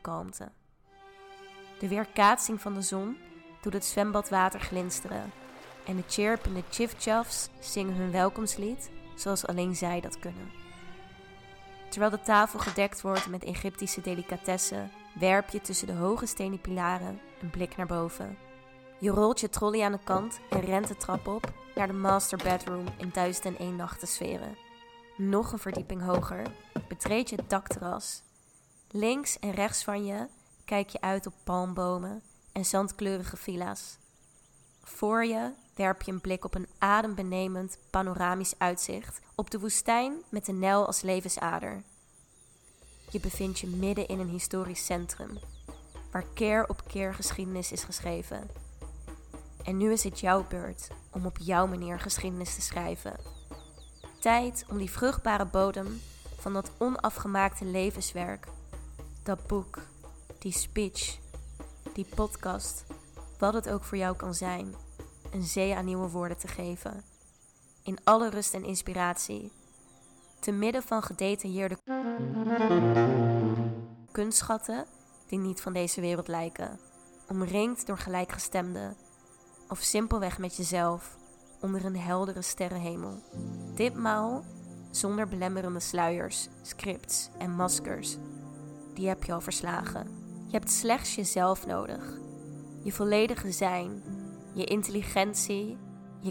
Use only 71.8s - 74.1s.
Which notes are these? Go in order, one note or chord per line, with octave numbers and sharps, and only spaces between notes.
C4
A#3
C3
A3
A3
A#3
A3
F3
A#2
A#2
C3
A#2
A2
A#2